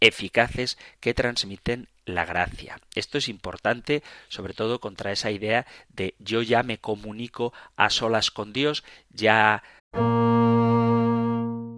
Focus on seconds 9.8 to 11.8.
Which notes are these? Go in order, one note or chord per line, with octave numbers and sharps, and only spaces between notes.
A#2 A#3